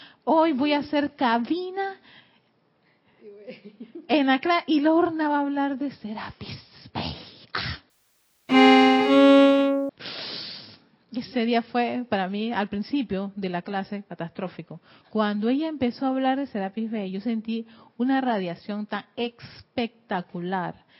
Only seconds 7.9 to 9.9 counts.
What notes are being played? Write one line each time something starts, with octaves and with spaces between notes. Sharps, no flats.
C4 G#4
C#4